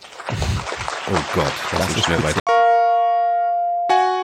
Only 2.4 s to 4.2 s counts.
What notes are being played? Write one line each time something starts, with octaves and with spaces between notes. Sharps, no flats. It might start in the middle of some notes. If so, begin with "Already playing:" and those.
A#4 F5 C#6
F#4 F#5 G#5